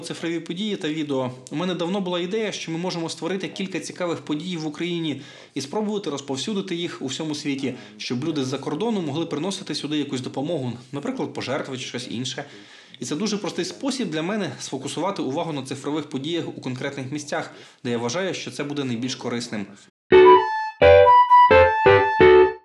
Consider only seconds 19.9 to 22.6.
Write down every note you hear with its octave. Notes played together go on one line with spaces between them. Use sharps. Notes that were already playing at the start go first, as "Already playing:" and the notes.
F#4 A4 A5
B5
A5
B4 D5 G5
B5
B5
A4 C5 A5
G4 B4
F#4 A4